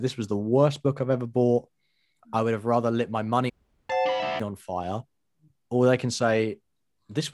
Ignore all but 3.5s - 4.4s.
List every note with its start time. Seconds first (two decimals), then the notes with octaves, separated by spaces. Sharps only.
3.90 C5 F#5 A5
4.06 D4 B5
4.20 D4 E5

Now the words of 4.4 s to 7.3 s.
on fire or they can say this